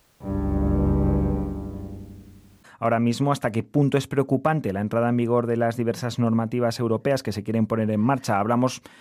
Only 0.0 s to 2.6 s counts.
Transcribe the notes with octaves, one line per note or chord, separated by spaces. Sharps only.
F#1 C#2 G2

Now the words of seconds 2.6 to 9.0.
ahora mismo, ¿hasta qué punto es preocupante la entrada en vigor de las diversas normativas europeas que se quieren poner en marcha? Hablamos,